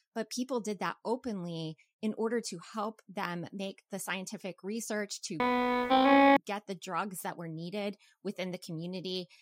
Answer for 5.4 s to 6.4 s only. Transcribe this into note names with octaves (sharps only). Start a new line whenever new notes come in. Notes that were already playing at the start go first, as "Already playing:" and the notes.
Already playing: B3
C4
C#4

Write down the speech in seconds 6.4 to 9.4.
get the drugs that were needed within the community